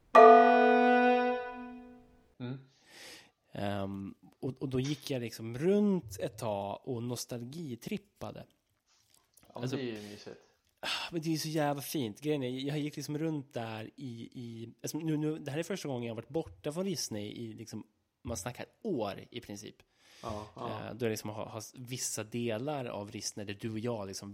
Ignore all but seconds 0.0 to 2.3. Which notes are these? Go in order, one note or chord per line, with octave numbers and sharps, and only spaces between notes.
B3 A4 E5 F5 A5 D6